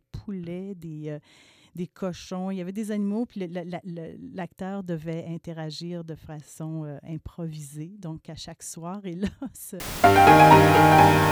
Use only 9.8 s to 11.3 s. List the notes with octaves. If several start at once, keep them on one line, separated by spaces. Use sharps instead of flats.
G2 F5
G5
D#3 G#5
G#5
G2 A#5
D#3
G5
G2 G#5